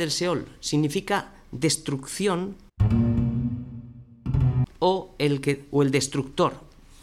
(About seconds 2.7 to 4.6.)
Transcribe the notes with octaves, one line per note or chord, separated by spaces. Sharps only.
G#2
A#2
B2
B2
C#3
B2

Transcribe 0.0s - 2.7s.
del Seol, significa destrucción